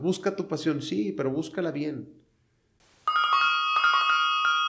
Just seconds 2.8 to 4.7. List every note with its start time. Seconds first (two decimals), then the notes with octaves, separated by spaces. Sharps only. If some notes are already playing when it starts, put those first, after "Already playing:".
3.08 D#6
3.16 F6
3.24 D#6
3.33 C#6
3.41 F6
3.76 D#6
3.84 F6
3.94 C#6
4.01 D#6
4.10 F6
4.45 F6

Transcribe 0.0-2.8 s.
Busca tu pasión, sí, pero búscala bien.